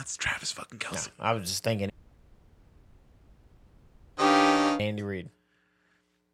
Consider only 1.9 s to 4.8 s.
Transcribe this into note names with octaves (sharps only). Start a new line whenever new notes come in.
D#3 C#4 D4 G4 B4 D#5 F5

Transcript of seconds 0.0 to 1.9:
that's Travis fucking Kelce. I was just thinking